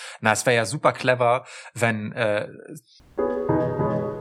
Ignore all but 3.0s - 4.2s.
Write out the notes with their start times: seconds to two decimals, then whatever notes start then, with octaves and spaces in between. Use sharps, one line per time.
3.18 B3 G#4 C#5
3.49 B2 B3 D#4 G#4
3.79 B2 G#3 B3 G#4 C#5